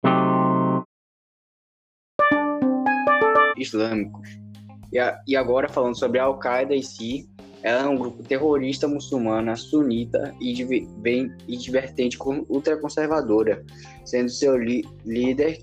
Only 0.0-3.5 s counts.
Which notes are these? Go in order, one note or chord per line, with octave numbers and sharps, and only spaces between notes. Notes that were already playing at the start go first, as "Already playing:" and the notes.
C3 F#3 A3 C4 D#4 G4
D5
D4
C4
G#5
D5
A4
D5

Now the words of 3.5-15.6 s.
islâmicos. E, a, e agora falando sobre a Al-Qaeda em si, ela é um grupo terrorista muçulmana sunita e bem e divertente ultraconservadora, sendo seu líder,